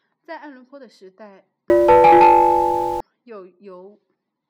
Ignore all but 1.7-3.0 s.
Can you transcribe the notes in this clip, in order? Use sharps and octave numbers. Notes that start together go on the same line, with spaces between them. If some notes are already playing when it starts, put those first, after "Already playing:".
Already playing: F4 D5
B4 A5
G#5
F4
A5